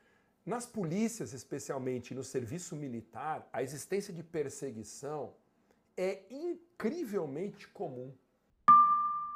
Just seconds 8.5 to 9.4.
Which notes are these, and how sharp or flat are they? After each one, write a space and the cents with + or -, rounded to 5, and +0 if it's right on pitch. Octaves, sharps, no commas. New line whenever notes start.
D6 +20